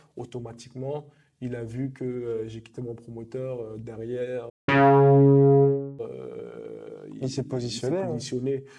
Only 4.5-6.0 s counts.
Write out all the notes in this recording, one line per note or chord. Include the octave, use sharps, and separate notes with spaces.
C#3